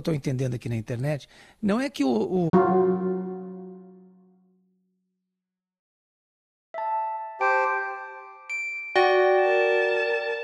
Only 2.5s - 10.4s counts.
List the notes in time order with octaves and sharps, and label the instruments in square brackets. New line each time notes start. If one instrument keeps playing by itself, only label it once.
[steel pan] F#3 F4
[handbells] E5 A5
[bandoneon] G4 C5 [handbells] G5 A5 D7
[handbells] D7
[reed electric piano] F#4 [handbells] D5 G5 A#6
[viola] A#4 A5